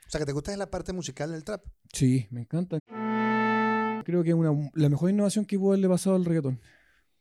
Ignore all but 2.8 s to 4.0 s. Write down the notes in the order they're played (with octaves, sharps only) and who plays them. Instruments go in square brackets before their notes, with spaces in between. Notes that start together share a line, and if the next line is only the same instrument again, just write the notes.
[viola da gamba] B2 A3 B3 [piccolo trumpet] A4